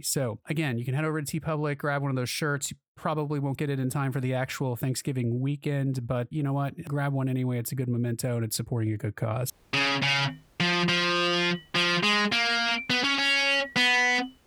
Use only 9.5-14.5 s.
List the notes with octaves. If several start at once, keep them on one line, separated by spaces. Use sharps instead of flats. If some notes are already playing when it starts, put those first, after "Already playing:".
C#3
C#3
F3
F3
F3
G#3
A#3
B3
C#4
C#4
B3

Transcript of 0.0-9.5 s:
So again, you can head over to TeePublic, grab one of those shirts probably won't get it in time for the actual Thanksgiving weekend, but you know what? Grab one anyway. It's a good memento and it's supporting a good cause.